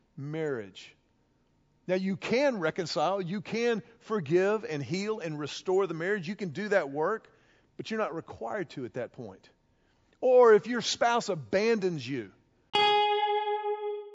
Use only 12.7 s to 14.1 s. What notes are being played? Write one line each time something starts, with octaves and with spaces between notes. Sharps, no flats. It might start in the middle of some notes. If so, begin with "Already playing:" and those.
G#4